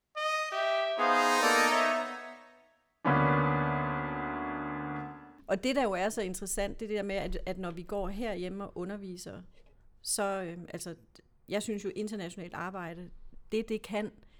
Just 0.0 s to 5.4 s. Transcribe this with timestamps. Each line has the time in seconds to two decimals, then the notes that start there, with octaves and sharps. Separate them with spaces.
0.16 D#5
0.52 G4 E5
0.98 B3 D#4 G#4 C5 F5
1.42 A#3 B3 A4 D5 D#5 A#5
1.71 C#5 E5
3.04 D2 A#3 B3 C#4 D4